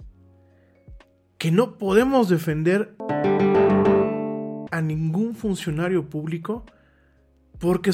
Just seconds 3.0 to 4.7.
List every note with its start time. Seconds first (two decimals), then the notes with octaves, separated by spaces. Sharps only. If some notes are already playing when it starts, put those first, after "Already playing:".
Already playing: A3 C4
3.09 D3
3.24 G3
3.39 G3
3.55 G2 A3
3.70 G2
3.85 G2 A3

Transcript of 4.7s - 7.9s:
a ningún funcionario público porque